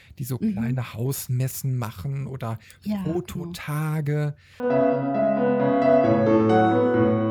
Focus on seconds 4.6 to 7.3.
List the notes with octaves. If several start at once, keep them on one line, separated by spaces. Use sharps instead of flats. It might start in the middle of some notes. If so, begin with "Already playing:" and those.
Already playing: B3
C#3 E5
C#3
G#3 E5
B3
C#3
B3 E5
A2 C#5
A2 A4
F#3 F#5
B3
A2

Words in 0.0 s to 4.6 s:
die so mhm. kleine Hausmessen machen oder ja, genau. Fototage. Genau.